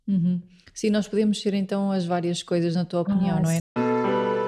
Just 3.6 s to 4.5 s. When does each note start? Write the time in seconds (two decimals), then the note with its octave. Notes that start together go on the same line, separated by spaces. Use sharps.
3.76 B2 A4
4.04 G3 B3